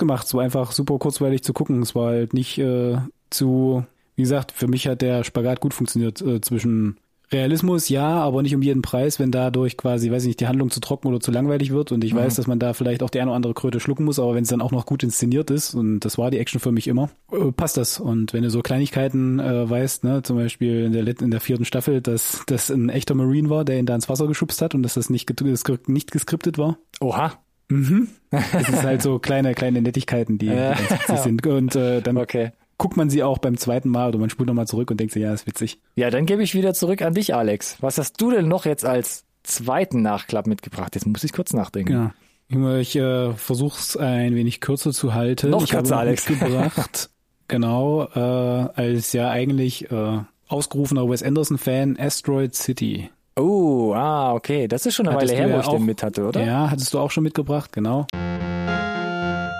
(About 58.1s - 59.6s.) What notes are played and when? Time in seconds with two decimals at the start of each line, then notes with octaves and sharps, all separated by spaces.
58.13 F2
58.40 F2
58.67 G#3 F5
58.95 F3
59.22 F2